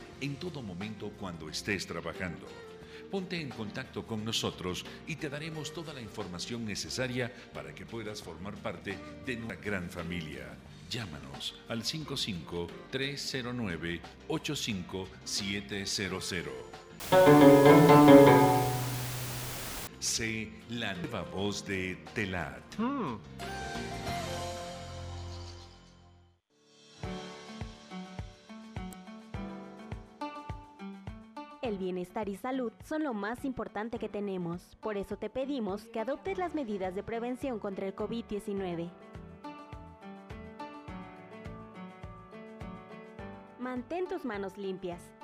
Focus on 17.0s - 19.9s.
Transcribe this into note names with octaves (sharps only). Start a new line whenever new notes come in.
F#3
D3
C#3
D3 E3
D3
C#3
B2